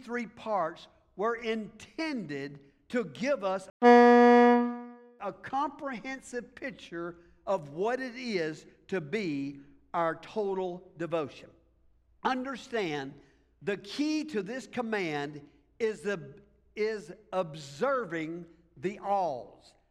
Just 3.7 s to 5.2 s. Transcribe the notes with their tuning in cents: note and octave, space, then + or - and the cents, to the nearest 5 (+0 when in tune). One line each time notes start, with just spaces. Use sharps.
B3 -40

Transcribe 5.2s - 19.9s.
a comprehensive picture of what it is to be our total devotion. Understand the key to this command is, the, is observing the alls.